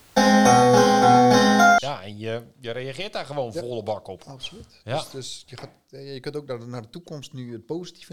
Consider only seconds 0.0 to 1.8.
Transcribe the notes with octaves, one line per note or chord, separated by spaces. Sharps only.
G#3 C4
B2 D#5
G#3 C4
B2
G#3 C4
F5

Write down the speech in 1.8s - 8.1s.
Ja, en je, je reageert daar gewoon ja. volle bak op. Absoluut. Ja. Dus, dus je, gaat, je kunt ook naar de, naar de toekomst nu het positieve